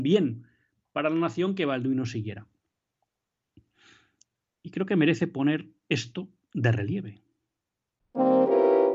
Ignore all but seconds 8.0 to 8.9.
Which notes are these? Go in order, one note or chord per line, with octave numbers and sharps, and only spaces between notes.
D#3 G3 A#3 C4
C#4 E4 F4 G4 A#4 B4